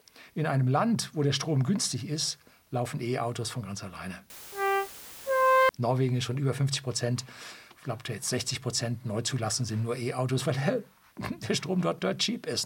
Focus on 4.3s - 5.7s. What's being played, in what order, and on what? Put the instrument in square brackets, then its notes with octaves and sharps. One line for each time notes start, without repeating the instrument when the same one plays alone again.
[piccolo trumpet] G4
C5